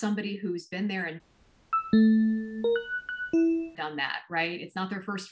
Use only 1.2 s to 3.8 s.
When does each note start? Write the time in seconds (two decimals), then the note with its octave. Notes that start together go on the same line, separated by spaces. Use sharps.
1.73 E6
1.93 A3
2.64 A#4
2.76 F#6
3.09 F#6
3.33 E4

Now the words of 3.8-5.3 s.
done that right? It's not their first